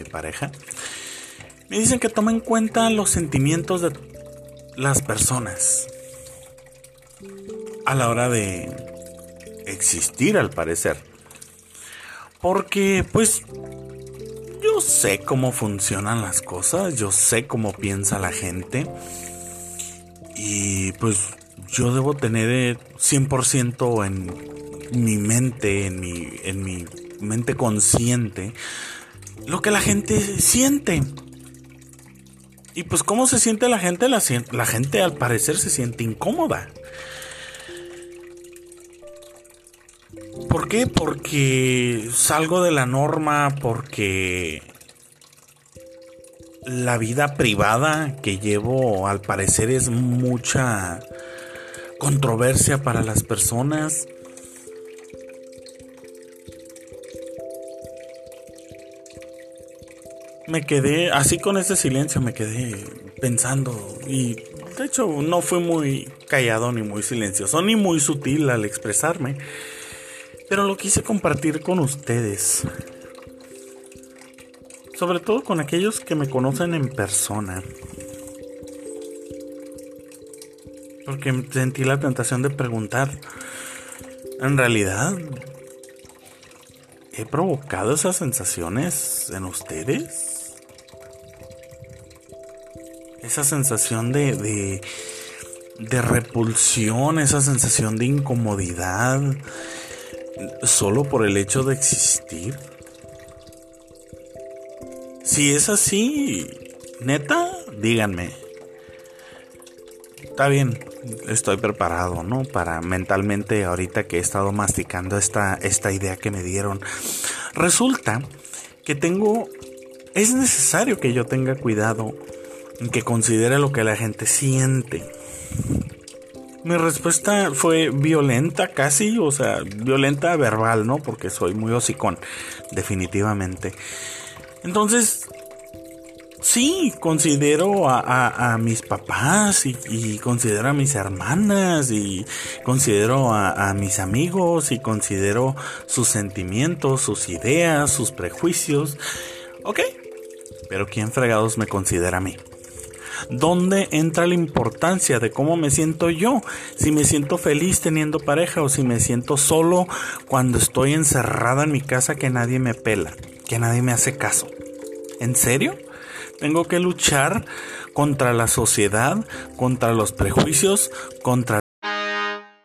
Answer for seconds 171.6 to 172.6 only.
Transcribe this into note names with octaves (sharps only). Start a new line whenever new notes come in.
G#3 D#4